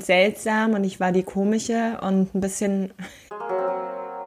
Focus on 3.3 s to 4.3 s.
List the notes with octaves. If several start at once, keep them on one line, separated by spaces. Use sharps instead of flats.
G#3
A#3
F#3
C4
F#3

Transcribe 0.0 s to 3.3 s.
seltsam und ich war die komische und ein bisschen,